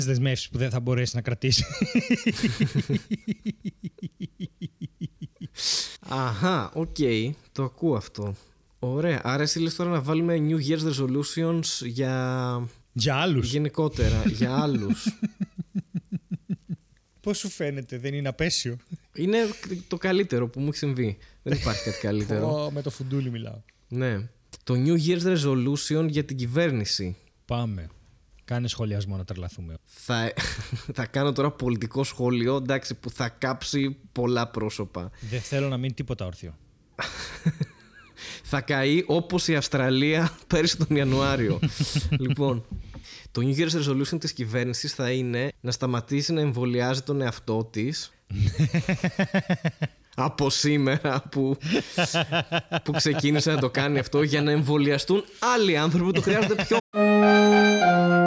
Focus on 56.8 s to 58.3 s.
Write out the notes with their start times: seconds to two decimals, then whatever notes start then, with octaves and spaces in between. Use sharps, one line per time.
56.95 G#3 D#5
57.24 G5
57.53 G5
57.82 F3 F5